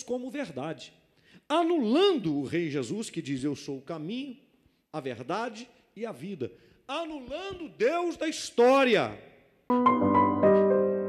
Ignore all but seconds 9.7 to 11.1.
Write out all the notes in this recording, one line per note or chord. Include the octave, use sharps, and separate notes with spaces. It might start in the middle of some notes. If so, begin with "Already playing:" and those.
Already playing: B3 B5
C6
G2
B5
G3 D#5
C5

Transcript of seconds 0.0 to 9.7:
como verdade. Anulando o Rei Jesus, que diz: Eu sou o caminho, a verdade e a vida. Anulando Deus da história.